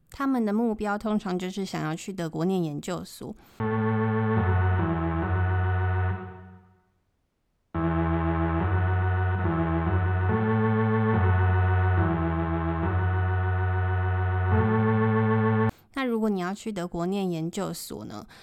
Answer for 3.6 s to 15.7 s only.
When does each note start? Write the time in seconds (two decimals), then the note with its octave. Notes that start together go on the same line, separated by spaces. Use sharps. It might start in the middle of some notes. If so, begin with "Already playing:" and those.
Already playing: A2
4.36 F#2
4.79 E2
5.22 F#2
7.74 E2
8.60 F#2
9.39 F#2
9.44 E2
9.86 F#2
10.29 A2
11.13 F#2
11.97 E2
12.82 F#2
14.51 A2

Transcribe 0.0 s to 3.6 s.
他们的目标通常就是想要去德国念研究所。